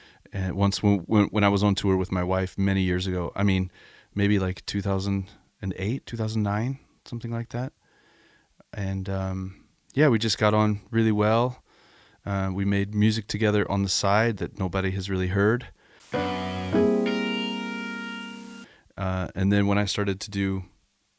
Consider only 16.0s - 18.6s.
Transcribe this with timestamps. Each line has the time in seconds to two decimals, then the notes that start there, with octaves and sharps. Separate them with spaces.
16.14 C#2 F#2 B3 D4
16.73 G3 A#3 C4 E4 G#4
17.07 A#4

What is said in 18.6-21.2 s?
Uh, and then when I started to do